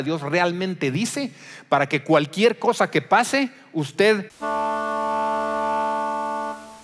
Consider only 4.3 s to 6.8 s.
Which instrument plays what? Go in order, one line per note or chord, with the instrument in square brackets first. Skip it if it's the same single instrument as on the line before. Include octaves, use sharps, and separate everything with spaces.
[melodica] A3 D4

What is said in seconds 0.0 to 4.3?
Dios realmente dice, para que cualquier cosa que pase, usted